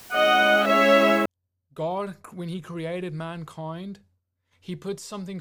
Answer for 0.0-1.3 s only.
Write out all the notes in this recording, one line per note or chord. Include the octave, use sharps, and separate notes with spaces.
G#3 C#4 E4 D#5 F#5
C#5 E5